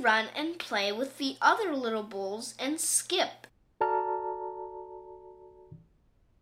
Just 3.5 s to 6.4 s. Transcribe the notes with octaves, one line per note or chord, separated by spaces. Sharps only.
F#4 A4 D5 A5 A#5 F6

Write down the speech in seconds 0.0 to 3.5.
run and play with the other little bulls and skip